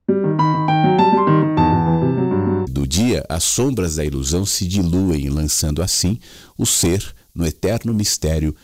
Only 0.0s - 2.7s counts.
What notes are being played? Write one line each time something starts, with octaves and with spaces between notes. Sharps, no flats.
G3
D#3
D#3 B5
D#3
D#3 G5
F#3
G3 A5
G3 C6
D#3
D#3
E2 A5
E2
E3
C3
F#3
G2
F#3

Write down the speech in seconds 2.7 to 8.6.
do dia as sombras da ilusão se diluem, lançando assim o ser no eterno mistério